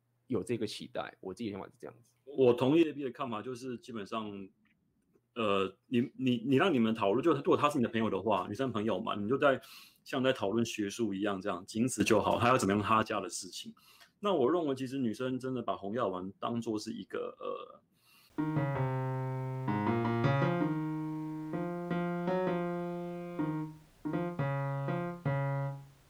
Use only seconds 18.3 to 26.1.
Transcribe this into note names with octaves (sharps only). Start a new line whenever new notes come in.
D#3
C#3
C3
G#2
A#2
A#2
C#3
F3
D#3
F3
F3
F#3
F3
D#3
D#3
F3
C#3
F3
C#3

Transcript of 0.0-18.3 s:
有这个期待。我自己的想法是这样子。我同意 AB 的看法，就是基本上，呃，你你你让你们讨论，就是如果他是你的朋友的话，女生朋友嘛，你就在像在讨论学术一样，这样仅此就好。他要怎么样他家的事情？那我认为，其实女生真的把红药丸当做是一个呃，